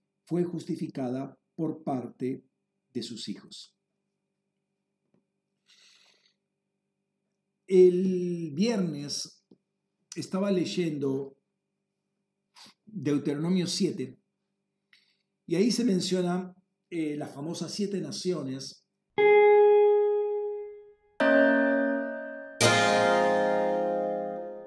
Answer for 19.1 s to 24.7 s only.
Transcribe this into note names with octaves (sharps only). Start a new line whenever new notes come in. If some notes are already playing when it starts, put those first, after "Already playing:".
G#4
A#3 C#4 C#5 D#5 A#5 G6
F3 G#3 B3 C4 D#4 F4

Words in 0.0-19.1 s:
fue justificada por parte de sus hijos. El viernes estaba leyendo Deuteronomio 7 y ahí se menciona eh, las famosas siete naciones,